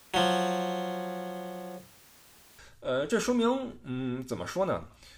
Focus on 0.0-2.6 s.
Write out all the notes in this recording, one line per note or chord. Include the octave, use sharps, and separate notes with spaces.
F3 F#3